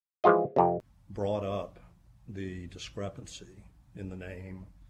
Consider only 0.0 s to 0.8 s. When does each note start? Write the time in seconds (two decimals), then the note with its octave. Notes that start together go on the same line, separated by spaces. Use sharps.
0.24 E3 F3 G#3 F4 D#5
0.56 F2 C3